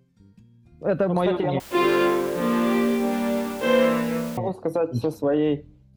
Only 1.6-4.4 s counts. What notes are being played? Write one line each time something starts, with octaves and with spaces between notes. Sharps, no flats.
D3 G3 C4 F4
F3 A#3 D4
G4
G3 A#3 D4
E3 A#3 D4 C5